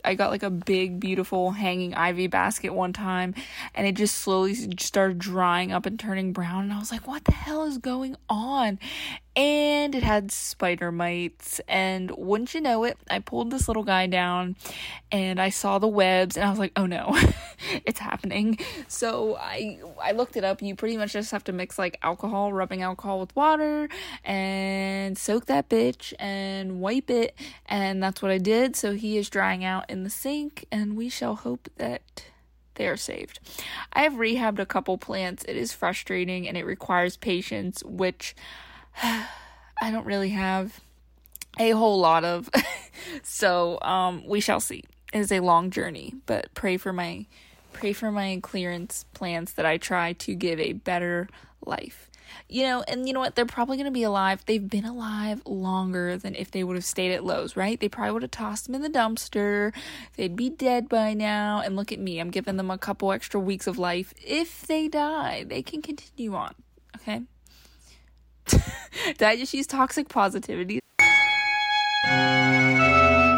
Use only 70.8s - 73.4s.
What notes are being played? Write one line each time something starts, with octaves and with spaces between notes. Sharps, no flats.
G#5 C#7
C3 F#5
E2 E5 E6